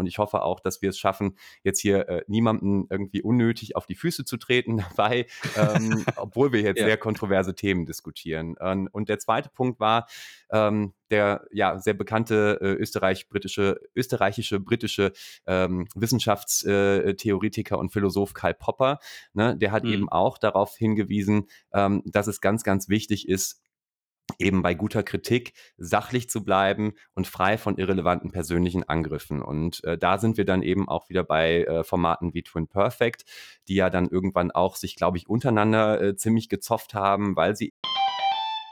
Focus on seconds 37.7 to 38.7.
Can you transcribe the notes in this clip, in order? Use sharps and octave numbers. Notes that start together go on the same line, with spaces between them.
C6
G5
B5
G5
A5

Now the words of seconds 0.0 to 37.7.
und ich hoffe auch, dass wir es schaffen, jetzt hier äh, niemanden irgendwie unnötig auf die Füße zu treten dabei, ähm, obwohl wir jetzt ja. sehr kontroverse Themen diskutieren. Ähm, und der zweite Punkt war, ähm, der ja sehr bekannte äh, österreich-britische, österreichische, britische ähm, Wissenschaftstheoretiker äh, und Philosoph Karl Popper, ne, der hat mhm. eben auch darauf hingewiesen, ähm, dass es ganz, ganz wichtig ist, eben bei guter Kritik sachlich zu bleiben und frei von irrelevanten persönlichen Angriffen. Und äh, da sind wir dann eben auch wieder bei äh, Formaten wie Twin Perfect, die ja dann irgendwann auch sich, glaube ich, untereinander äh, ziemlich gezofft haben, weil sie